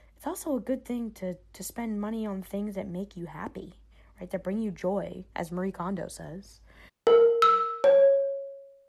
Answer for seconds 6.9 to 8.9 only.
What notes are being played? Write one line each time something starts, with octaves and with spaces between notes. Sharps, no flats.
A#4
E6
C#5